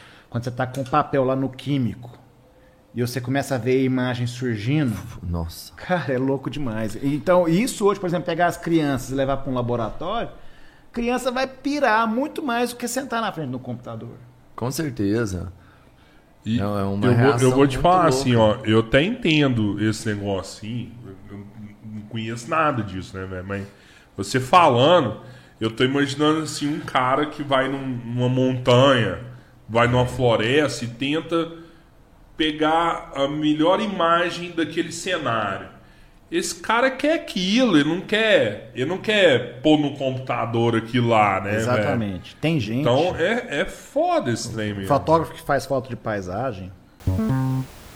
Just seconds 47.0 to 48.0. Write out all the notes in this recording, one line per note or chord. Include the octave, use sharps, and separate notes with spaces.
F#2
A3
C3